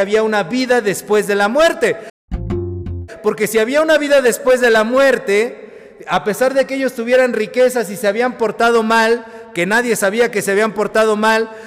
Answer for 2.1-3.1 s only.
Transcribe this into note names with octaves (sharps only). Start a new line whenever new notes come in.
A1 F3
F#2 F4
F2